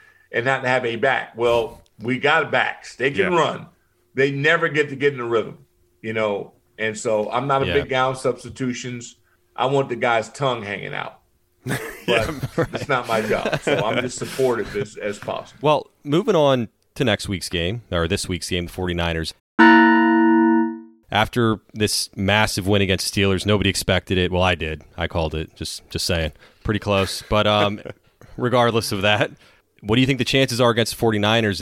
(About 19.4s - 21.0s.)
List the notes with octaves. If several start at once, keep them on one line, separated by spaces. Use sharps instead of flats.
A#3 E4 A#5 F#6 A6 A#6